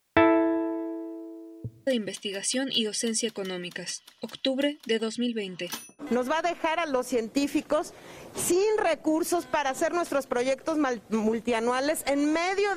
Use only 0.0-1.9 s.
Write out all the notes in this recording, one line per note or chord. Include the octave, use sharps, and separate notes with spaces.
E4 A4 A5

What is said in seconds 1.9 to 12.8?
de Investigación y Docencia Económicas, octubre de 2020. Nos va a dejar a los científicos sin recursos para hacer nuestros proyectos multianuales en medio